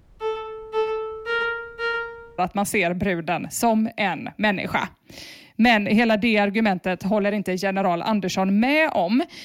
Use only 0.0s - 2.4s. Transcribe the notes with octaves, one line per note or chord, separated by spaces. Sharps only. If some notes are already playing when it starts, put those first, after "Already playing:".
A4
A4
A#4
A#4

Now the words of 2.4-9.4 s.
att man ser bruden som en människa. Men hela det argumentet håller inte general Andersson med om.